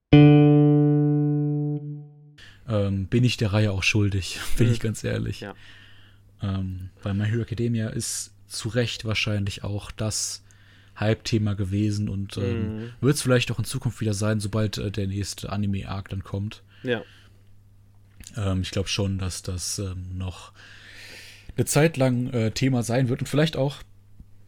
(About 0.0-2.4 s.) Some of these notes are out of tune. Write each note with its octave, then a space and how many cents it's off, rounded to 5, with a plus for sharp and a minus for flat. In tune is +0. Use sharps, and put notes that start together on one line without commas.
D3 +5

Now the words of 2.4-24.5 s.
ähm, bin ich der Reihe auch schuldig, bin Mhm. ich ganz ehrlich. Ja. Ähm, weil My Hero Academia ist zu Recht wahrscheinlich auch das Hype-Thema gewesen und ähm, Mhm. wird es vielleicht auch in Zukunft wieder sein, sobald äh, der nächste Anime-Arc dann kommt. Ja. Ähm, ich glaube schon, dass das ähm, noch eine Zeit lang äh, Thema sein wird und vielleicht auch